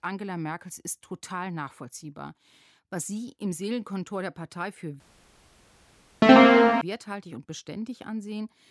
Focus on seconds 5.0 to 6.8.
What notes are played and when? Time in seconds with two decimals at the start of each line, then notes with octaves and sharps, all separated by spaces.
6.22 A3
6.29 C4
6.36 A#3